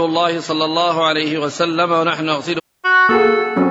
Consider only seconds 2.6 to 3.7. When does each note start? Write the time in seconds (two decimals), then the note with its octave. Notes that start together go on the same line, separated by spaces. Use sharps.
2.84 F#4
3.09 A#3 F#4 G#4 A4
3.56 F#3 C4 C#4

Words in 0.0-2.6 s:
الله صلى الله عليه وسلم ونحن نغسل